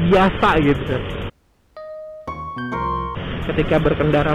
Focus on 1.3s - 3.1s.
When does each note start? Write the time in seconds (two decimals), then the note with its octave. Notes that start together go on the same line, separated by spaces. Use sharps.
1.77 D#5
2.27 D#2 C#6
2.56 B2 B3 G6
2.72 C2 F3 A#4 C6 C#6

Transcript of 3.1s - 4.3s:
ketika berkendara